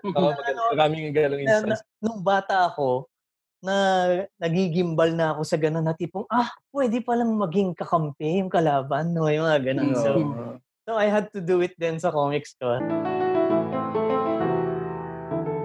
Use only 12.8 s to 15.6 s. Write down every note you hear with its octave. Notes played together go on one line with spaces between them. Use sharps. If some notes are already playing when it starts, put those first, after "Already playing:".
Already playing: A2 E3 D4
E4
F#4
F#4
E4
A2 E3 E4
C4
A3
C4
E4
E2 C3 E3 F#4
E2 D3 E4
A4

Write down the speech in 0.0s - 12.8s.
Oo, maganda. Maraming na, instance. nung bata ako, na nagigimbal na ako sa gano'n na tipong, ah, pwede palang maging kakampi yung kalaban, no? Yung mga gano'n. So, Oo. So I had to do it din sa comics ko.